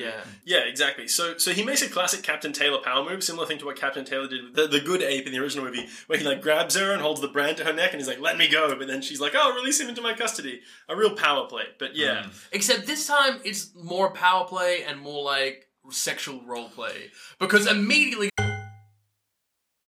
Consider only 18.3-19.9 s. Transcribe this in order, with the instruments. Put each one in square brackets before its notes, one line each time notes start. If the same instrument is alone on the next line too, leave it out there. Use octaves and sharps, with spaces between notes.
[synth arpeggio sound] G#2 G5 F#6 C7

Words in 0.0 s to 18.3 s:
Yeah. Yeah, exactly. So so he makes a classic Captain Taylor power move, similar thing to what Captain Taylor did with the, the good ape in the original movie, where he like grabs her and holds the brand to her neck and he's like, let me go. But then she's like, oh, release him into my custody. A real power play. But yeah. Except this time, it's more power play and more like sexual role play because immediately